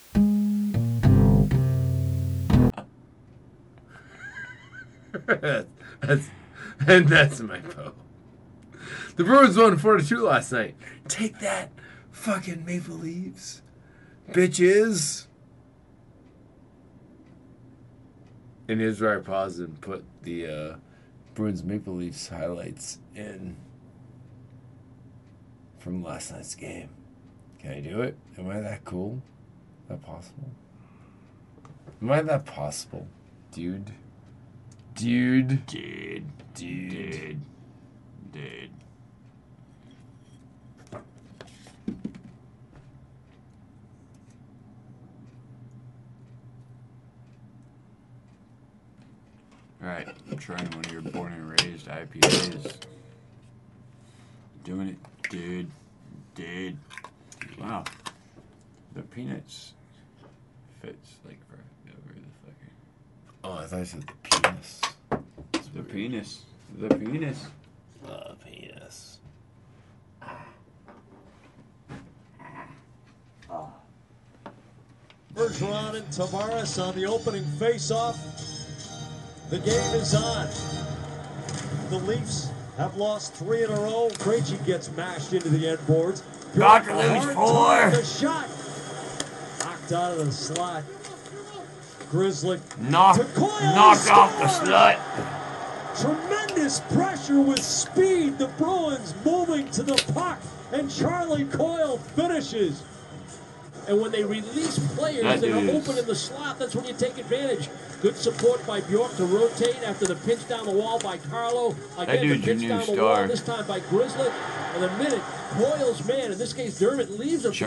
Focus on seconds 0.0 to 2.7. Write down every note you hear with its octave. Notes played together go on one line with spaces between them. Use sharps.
G#3
A#2
G1 C3
F#2 C3
E1 B2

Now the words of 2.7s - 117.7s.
that's, and that's my poem. The Bruins won 4 to 2 last night. Take that, fucking Maple Leafs. Bitches. And here's where I paused and put the uh, Bruins Maple Leafs highlights in from last night's game. Can I do it? Am I that cool? Is that possible? Am I that possible? Dude. Dude. Dude. Dude. Dude. Dude. Alright, I'm trying one of your born and raised IPAs. Doing it, dude. Dude. Wow. The peanuts fits like for over the fucking. Oh, I thought you said the penis. The penis. The penis. The penis. Bergeron and Tavares on the opening face-off. The game is on. The Leafs have lost three in a row. Krejci gets mashed into the end boards. Got to lose four. The shot knocked out of the slot. Grizzly Knock, to Coyle, knock off the slut. Tremendous pressure with speed. The Bruins moving to the puck, and Charlie Coyle finishes. And when they release players That that are open in the slot, that's when you take advantage. Good support by Bjork to rotate after the pinch down the wall by Carlo. Again, the your pinch new down the star. wall, this time by Grzelcyk. And the minute Coyle's man, in this case Dermott, leaves him to